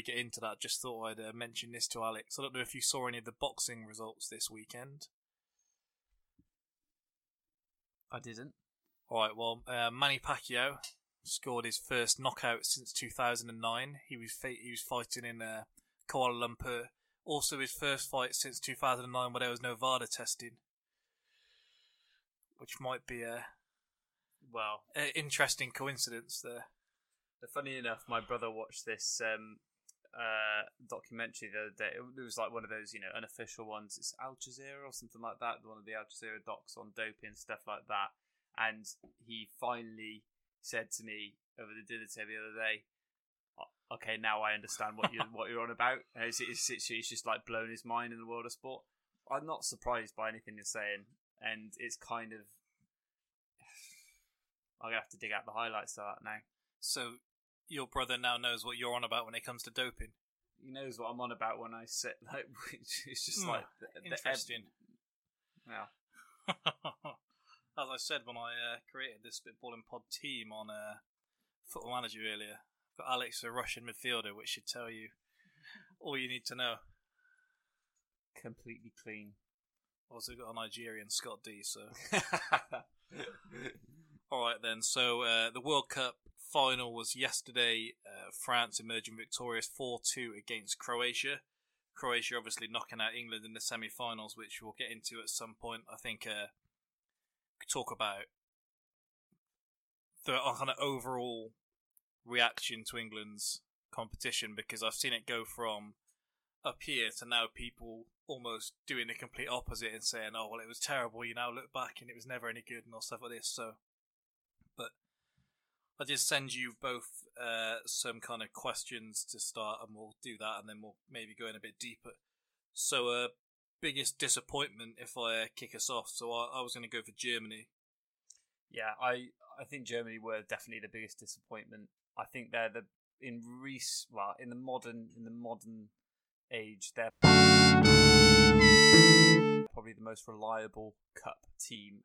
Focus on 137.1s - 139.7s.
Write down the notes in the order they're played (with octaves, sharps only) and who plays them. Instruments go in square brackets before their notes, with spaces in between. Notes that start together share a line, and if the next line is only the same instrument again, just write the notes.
[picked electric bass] F#2 [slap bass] D3 A3 [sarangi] F#4 [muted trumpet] F5
[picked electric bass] C#2 G#2 [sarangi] A4 [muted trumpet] F#5
[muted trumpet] B5
[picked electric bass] D#3 E3